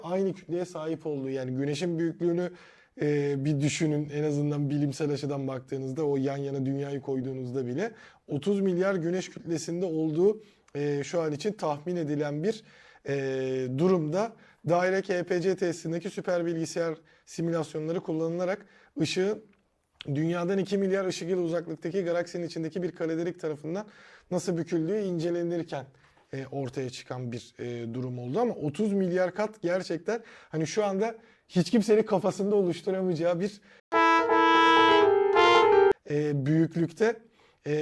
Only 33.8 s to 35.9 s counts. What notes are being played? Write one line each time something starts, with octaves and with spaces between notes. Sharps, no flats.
E4 A4
A#4
E4 A4
A4
A#4
A4
G#4
G4
F4 A4
A#4
A4
G#4
G4